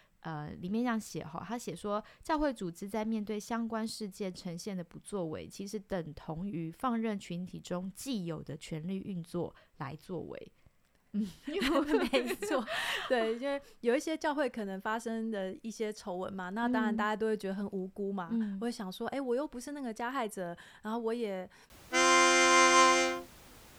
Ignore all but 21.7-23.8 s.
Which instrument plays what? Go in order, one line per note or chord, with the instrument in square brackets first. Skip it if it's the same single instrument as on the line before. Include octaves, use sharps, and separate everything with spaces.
[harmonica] C4 F4